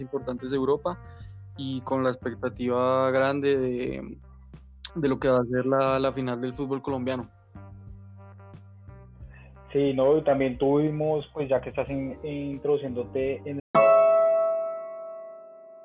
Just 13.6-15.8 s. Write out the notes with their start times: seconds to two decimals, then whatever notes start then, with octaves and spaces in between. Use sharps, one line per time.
13.75 E5 C#6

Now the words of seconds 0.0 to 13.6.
importantes de Europa y con la expectativa grande de de lo que va a ser la, la final del fútbol colombiano. Sí, no, y también tuvimos, pues ya que estás introduciéndote en